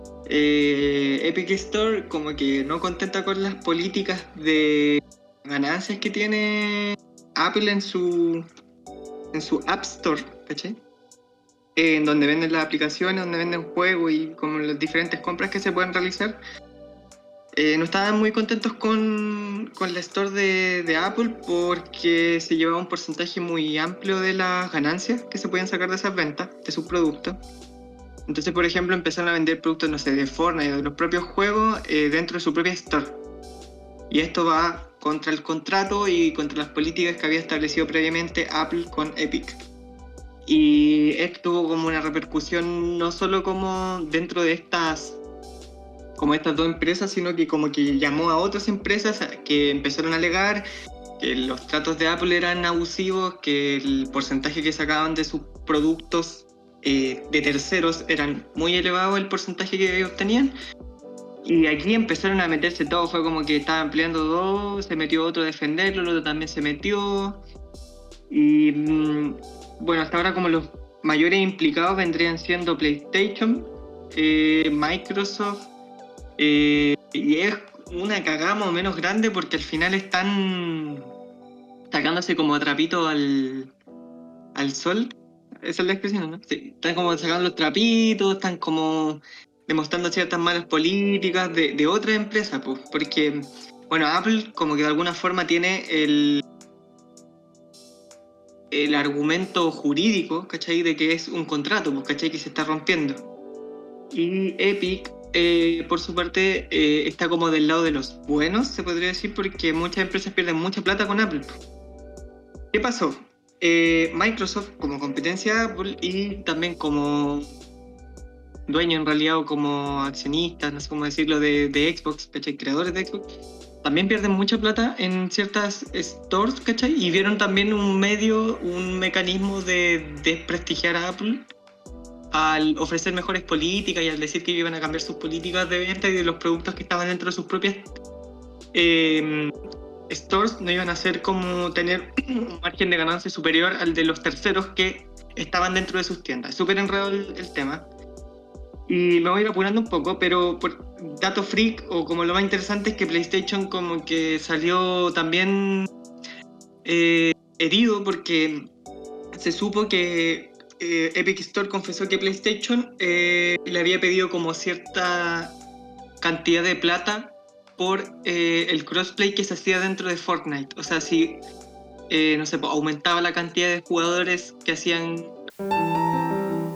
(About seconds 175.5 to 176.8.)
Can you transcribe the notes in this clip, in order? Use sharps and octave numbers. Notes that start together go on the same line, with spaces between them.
G3
A5
E3
E3 A#5
C4
G3
E3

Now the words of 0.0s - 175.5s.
eh, Epic Store, como que no contenta con las políticas de ganancias que tiene Apple en su, en su App Store, ¿cachai? En donde venden las aplicaciones, donde venden juegos y como las diferentes compras que se pueden realizar. Eh, no estaban muy contentos con, con la store de, Apple porque se llevaba un porcentaje muy amplio de las ganancias que se podían sacar de esas ventas, de sus productos. Entonces, por ejemplo, empezaron a vender productos, no sé, de Fortnite de los propios juegos eh, dentro de su propia store. Y esto va contra el contrato y contra las políticas que había establecido previamente Apple con Epic. Y esto tuvo como una repercusión no solo como dentro de estas como estas dos empresas, sino que como que llamó a otras empresas que empezaron a alegar que los tratos de Apple eran abusivos, que el porcentaje que sacaban de sus productos eh, de terceros eran muy elevado el porcentaje que obtenían Y aquí empezaron a meterse todo, fue como que estaban peleando dos, se metió otro a defenderlo, el otro también se metió. Y mm, bueno, hasta ahora como los mayores implicados vendrían siendo PlayStation, eh, Microsoft, eh, y es una cagada más menos grande porque al final están sacándose como trapito al, al sol. Esa es la expresión, ¿no? Sí, están como sacando los trapitos, están como demostrando ciertas malas políticas de, de otras empresas, pues, porque, bueno, Apple como que de alguna forma tiene el, el argumento jurídico, ¿cachai? De que es un contrato, pues, ¿cachai? Que se está rompiendo. Y Epic, eh, por su parte, eh, está como del lado de los buenos, se podría decir, porque muchas empresas pierden mucha plata con Apple. ¿Qué pasó? Eh, Microsoft como competencia Apple y también como dueño en realidad o como accionista, no sé cómo decirlo, de, de Xbox, ¿cachai? Creadores de Xbox, también pierden mucha plata en ciertas stores, ¿cachai? Y vieron también un medio, un mecanismo de desprestigiar a Apple al ofrecer mejores políticas y al decir que iban a cambiar sus políticas de venta y de los productos que estaban dentro de sus propias eh, stores no iban a ser como tener un margen de ganancia superior al de los terceros que estaban dentro de sus tiendas. Súper enredado el, el tema. Y me voy a ir apurando un poco, pero por dato freak, o como lo más interesante es que PlayStation como que salió también eh, herido porque se supo que eh, Epic Store confesó que PlayStation eh, le había pedido como cierta cantidad de plata por eh, el crossplay que se hacía dentro de Fortnite. O sea, si, no sé, pues, aumentaba la cantidad de jugadores que hacían